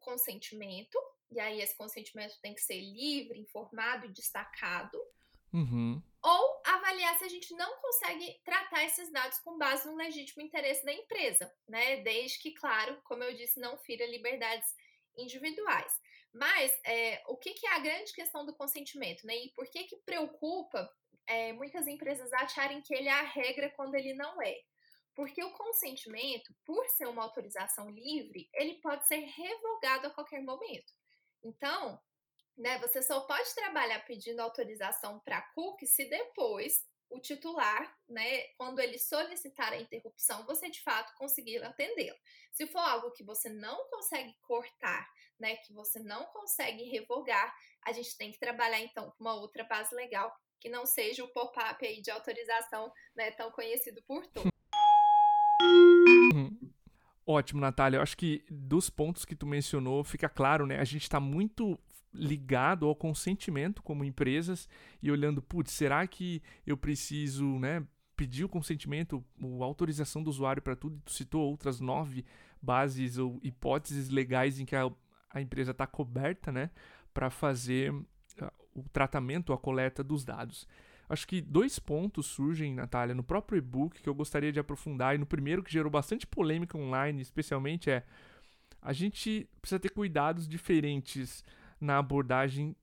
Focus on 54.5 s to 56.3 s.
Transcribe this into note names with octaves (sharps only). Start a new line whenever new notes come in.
G#5
F4
B3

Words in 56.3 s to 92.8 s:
Uhum. Ótimo, Natália. Eu acho que dos pontos que tu mencionou, fica claro, né? A gente está muito ligado ao consentimento como empresas e olhando, putz, será que eu preciso, né, pedir o consentimento, a autorização do usuário para tudo, e tu citou outras nove bases ou hipóteses legais em que a, a empresa está coberta, né, para fazer uh, o tratamento, a coleta dos dados. Acho que dois pontos surgem, Natália, no próprio e-book que eu gostaria de aprofundar, e no primeiro que gerou bastante polêmica online, especialmente, é a gente precisa ter cuidados diferentes na abordagem